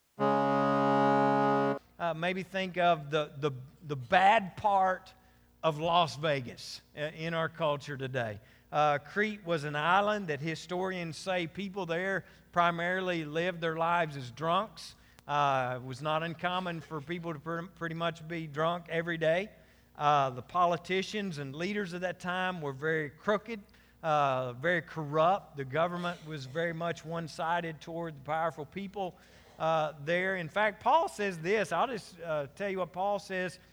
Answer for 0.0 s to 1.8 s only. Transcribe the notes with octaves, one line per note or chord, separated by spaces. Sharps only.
C#3 G#3